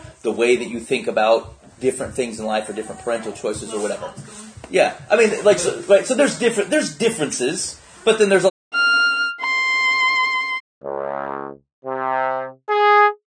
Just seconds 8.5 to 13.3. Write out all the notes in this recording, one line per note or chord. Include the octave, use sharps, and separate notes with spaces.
F6
C6
C#2
C3
G#4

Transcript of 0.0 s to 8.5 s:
the way that you think about different things in life or different parental choices or whatever. Yeah, I mean, like, so, right, so there's different, there's differences, but then there's a